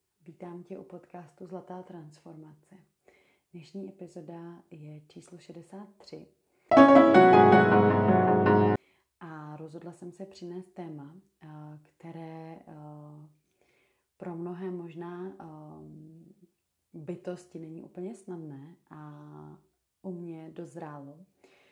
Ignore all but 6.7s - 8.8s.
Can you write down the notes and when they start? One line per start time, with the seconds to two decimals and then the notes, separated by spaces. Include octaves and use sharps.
6.71 E5
6.77 C#4 C#5
6.88 C#5
6.95 C#4 E4 E5
7.14 F#3 F#4 F#5
7.33 G#2 G#4 G#5
7.52 F#3 F#4 F#5
7.71 G#2
7.90 G#2
8.08 F#3
8.27 G#2
8.46 G#2